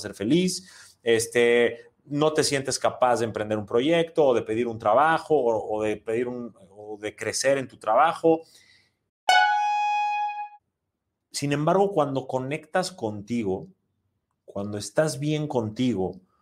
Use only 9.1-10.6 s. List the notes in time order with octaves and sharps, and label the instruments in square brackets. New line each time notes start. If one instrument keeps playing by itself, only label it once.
[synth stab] F#5 [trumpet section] G#5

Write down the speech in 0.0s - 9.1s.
ser feliz, este, no te sientes capaz de emprender un proyecto o de pedir un trabajo o, de pedir un, o de crecer en tu trabajo.